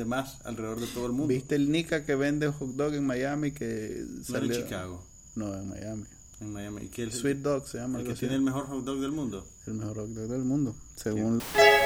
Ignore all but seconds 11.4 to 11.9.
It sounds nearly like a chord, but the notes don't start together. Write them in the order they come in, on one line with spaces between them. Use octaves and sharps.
G#4 E5 C#5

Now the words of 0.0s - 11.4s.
más alrededor de todo el mundo. ¿Viste el Nika que vende hot dog en Miami que salió... en Chicago? No, en Miami. En Miami. ¿Y el, Sweet Dog se llama. El que tiene el mejor hot dog del mundo. El mejor hot dog del mundo, según